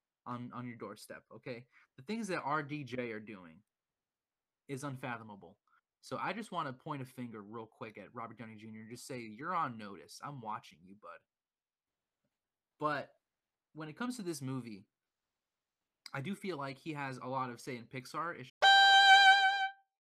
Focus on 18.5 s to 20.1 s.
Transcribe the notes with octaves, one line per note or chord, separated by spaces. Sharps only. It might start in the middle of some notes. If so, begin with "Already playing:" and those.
G5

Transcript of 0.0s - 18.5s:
on on your doorstep okay? The things that RDJ are doing is unfathomable. So i just want to point a finger real quick at robert downey jr and just say you're on notice. I'm watching you bud. But when it comes to this movie i do feel like he has a lot of say in pixar. It's